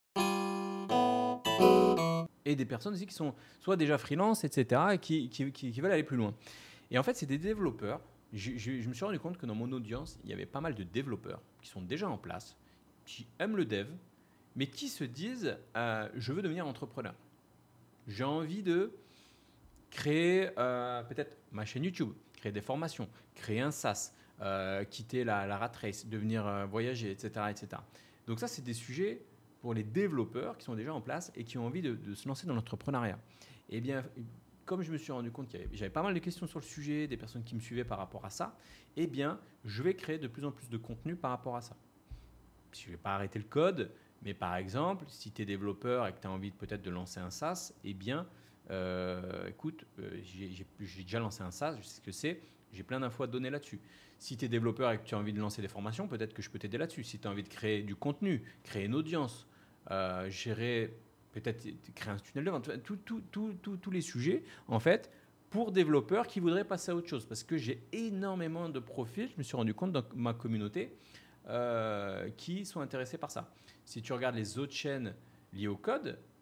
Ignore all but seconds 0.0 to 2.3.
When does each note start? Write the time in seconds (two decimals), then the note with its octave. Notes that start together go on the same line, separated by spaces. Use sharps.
0.16 G3 F4 G#5
0.90 A2 B3
1.45 A2 A5 B5
1.59 B1 F#3 G#3 B4
1.97 E3 C#6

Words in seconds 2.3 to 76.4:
Et des personnes aussi qui sont soit déjà freelance, etc., et qui, veulent aller plus loin. Et en fait, c'est des développeurs. Je, me suis rendu compte que dans mon audience, il y avait pas mal de développeurs qui sont déjà en place, qui aiment le dev, mais qui se disent je veux devenir entrepreneur. J'ai envie de créer peut-être ma chaîne YouTube, créer des formations, créer un SaaS, euh, quitter la, rat race, devenir euh, voyager, etc., etc. Donc ça, c'est des sujets pour les développeurs qui sont déjà en place et qui ont envie de, se lancer dans l'entrepreneuriat. Eh bien, comme je me suis rendu compte qu'il j'avais pas mal de questions sur le sujet, des personnes qui me suivaient par rapport à ça, eh bien, je vais créer de plus en plus de contenu par rapport à ça. Je ne vais pas arrêter le code, mais par exemple, si tu es développeur et que tu as envie peut-être de lancer un SaaS, eh bien, euh, écoute, j'ai déjà lancé un SaaS, je sais ce que c'est J'ai plein d'infos à donner là-dessus. Si tu es développeur et que tu as envie de lancer des formations, peut-être que je peux t'aider là-dessus. Si tu as envie de créer du contenu, créer une audience, euh, gérer, peut-être créer un tunnel de vente, tous les sujets, en fait, pour développeurs qui voudraient passer à autre chose. Parce que j'ai énormément de profils, je me suis rendu compte dans ma communauté, euh, qui sont intéressés par ça. Si tu regardes les autres chaînes liées au code,